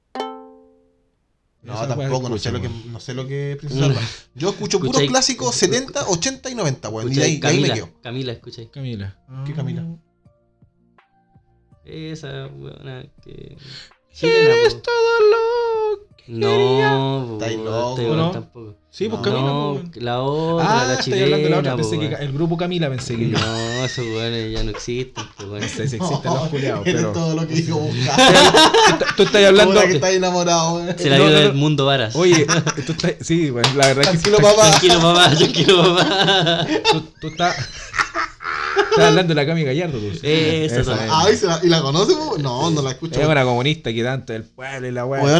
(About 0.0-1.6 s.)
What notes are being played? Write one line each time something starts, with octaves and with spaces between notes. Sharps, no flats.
C4 A4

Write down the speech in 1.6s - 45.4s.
No, Esa tampoco, no escucha, sé, lo que, weón. no sé lo que es Princesa Alba. Yo escucho puros clásicos 70, 80 y 90, weón. Y de ahí, de ahí me Camila, quedo. Camila, escucháis. Camila. ¿Qué Camila? Esa weona que. Po. todo lo que quería. No, po, Estáis loco, este weón ¿no? tampoco. Sí, pues No, Camila. No, pues, la otra, Ah, la estoy chilena. hablando de la otra. po, Pensé que el grupo Camila pensé que yo. No, esos weones ya no existen, po, weón. No sé si existen los culiados, Eres pero. todo lo que dijo buscar. Tú estás hablando. Ahora que estás enamorado. Se la dio no, del mundo varas. Oye, tú estás. Sí, bueno, la verdad es que. Tranquilo, papá. Tranquilo, papá, tranquilo, papá. Tú, tú estás. Estás hablando de la Cami Gallardo, tú. Esa Esa también. es. Ay, ¿se la- ¿y la conoces? weón? No, no la escucho. Es una comunista que tanto del pueblo y la weá.